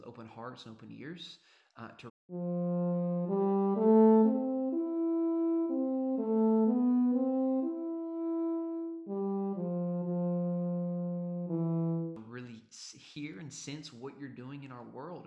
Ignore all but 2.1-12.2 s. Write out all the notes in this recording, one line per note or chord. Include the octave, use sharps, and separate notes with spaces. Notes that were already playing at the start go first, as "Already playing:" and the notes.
F3
G3
A3
C4
E4
C4
A3
B3
C4
E4
G3
F3
F3
E3